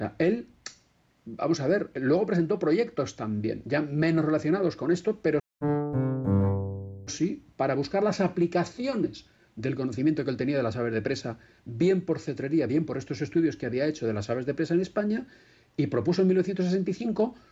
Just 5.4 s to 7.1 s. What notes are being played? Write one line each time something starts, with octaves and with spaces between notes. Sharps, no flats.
D3
C3
G2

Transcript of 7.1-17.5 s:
sí para buscar las aplicaciones del conocimiento que él tenía de las aves de presa, bien por cetrería, bien por estos estudios que había hecho de las aves de presa en España, y propuso en 1965